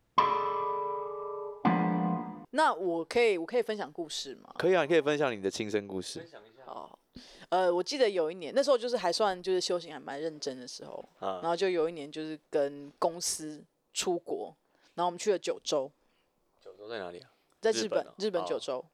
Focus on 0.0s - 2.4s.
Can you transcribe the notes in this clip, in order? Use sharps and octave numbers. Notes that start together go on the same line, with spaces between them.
G#4 A4 D5 D#5 B5
F3 G#3 A#3 B3 D4 F4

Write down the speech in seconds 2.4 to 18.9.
那我可以，我可以分享故事吗？可以啊，你可以分享你的亲身故事。分享一下。哦，呃，我记得有一年，那时候就是还算就是修行还蛮认真的时候，然后就有一年就是跟公司出国，然后我们去了九州。九州在哪里啊？在日本，日本九州。